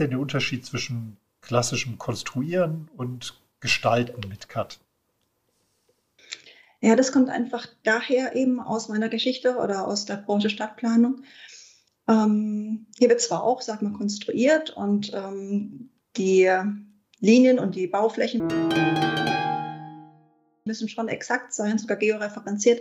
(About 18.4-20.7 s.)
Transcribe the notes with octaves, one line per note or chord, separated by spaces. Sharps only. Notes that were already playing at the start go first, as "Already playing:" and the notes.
Already playing: E3
G#3 A#5
D#3 G5 G#5
G#5
A#3 G5
G5
A#3 G#5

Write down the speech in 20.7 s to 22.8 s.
müssen schon exakt sein, sogar georeferenziert